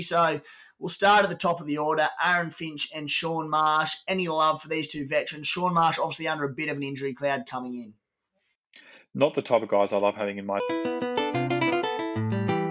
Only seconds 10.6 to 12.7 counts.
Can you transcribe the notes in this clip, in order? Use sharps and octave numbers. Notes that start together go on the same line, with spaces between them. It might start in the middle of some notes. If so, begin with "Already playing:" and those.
Already playing: B4
E4
B3
B3
D4 A4
C3 F4
D4 F4
E4
B3 F4
B3 A4
E4
A2
G3
E3 G4